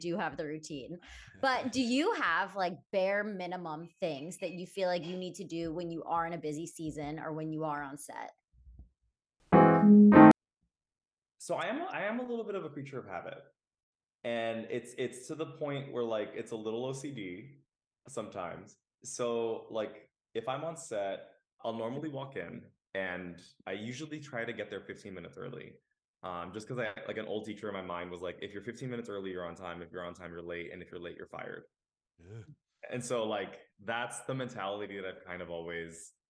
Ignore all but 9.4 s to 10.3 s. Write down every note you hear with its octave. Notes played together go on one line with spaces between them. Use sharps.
E3 G#3 C4 F#4
G#3
D#3 A3 C4 D#4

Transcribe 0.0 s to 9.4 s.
do have the routine. But do you have like bare minimum things that you feel like you need to do when you are in a busy season or when you are on set?